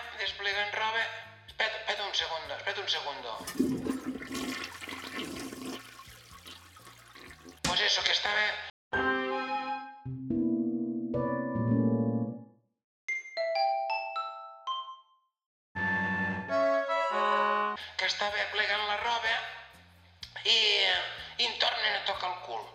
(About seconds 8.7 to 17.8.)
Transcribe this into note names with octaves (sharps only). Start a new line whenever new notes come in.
C4 G4 G6
G#5
C3
A#3 B3 D4 E4
C3 B4 C#5 D5
A#2 G3 G#3
A3 A#3 C#4
C7
E5
G5
A5
E6
C6
G2 F#3 A5
C#4 C#5 E5
E5 B5
G#3 F#4